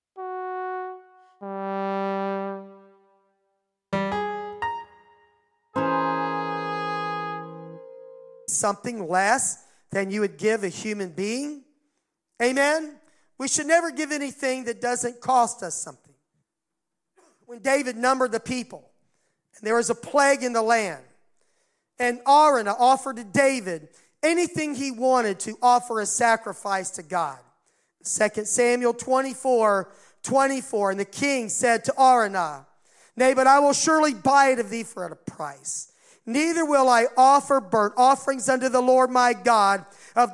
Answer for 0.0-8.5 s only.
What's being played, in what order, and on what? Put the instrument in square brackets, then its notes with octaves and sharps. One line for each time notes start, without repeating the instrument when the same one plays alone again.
[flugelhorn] F#4
G3
[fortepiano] G3
G#4
A#5
[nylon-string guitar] E3 C#4 [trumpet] G#4 [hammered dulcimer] A#4 C5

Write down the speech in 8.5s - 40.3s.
something less than you would give a human being? Amen? We should never give anything that doesn't cost us something. When David numbered the people, and there was a plague in the land, and Araunah offered to David anything he wanted to offer a sacrifice to God. 2 Samuel 24, 24, and the king said to Araunah, Nay, but I will surely buy it of thee for a price. Neither will I offer burnt offerings unto the Lord my God of